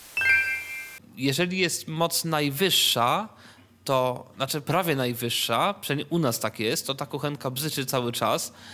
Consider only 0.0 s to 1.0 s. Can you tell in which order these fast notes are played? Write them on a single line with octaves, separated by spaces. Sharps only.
E7 G6 C7 D7